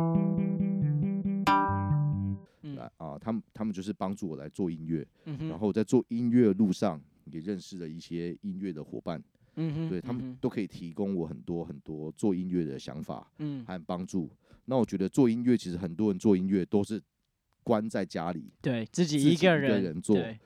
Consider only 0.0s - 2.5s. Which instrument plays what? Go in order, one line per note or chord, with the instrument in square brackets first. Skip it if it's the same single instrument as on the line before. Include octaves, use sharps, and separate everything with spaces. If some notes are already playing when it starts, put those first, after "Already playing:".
Already playing: [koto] E3
[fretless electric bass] G3
G3
G3
D3
G3
G3
[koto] G3 [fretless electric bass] D4
[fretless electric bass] G2
D3
G2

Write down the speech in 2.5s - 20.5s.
来啊，他们他们就是帮助我来做音乐。嗯哼。然后在做音乐的路上也认识了一些音乐的伙伴。嗯哼。对他们都可以提供我很多很多做音乐的想法。嗯。和帮助。那我觉得做音乐其实很多人做音乐都是关在家里，对自己一个人做。